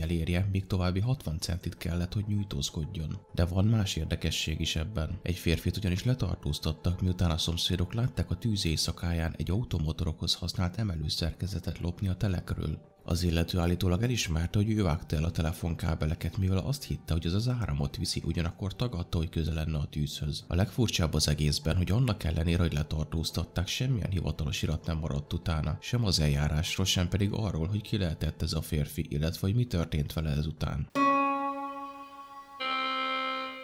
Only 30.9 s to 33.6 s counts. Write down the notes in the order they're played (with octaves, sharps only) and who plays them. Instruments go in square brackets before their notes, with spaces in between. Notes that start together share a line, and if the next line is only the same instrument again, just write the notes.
[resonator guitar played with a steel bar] C#4
[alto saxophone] C4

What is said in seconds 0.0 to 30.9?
elérje, még további 60 centit kellett, hogy nyújtózkodjon. De van más érdekesség is ebben. Egy férfit ugyanis letartóztattak, miután a szomszédok látták a tűz éjszakáján egy automotorokhoz használt emelőszerkezetet lopni a telekről. Az illető állítólag elismerte, hogy ő vágta el a telefonkábeleket, mivel azt hitte, hogy az az áramot viszi, ugyanakkor tagadta, hogy közel lenne a tűzhöz. A legfurcsább az egészben, hogy annak ellenére, hogy letartóztatták, semmilyen hivatalos irat nem maradt utána, sem az eljárásról, sem pedig arról, hogy ki lehetett ez a férfi, illetve hogy mi történt vele ezután.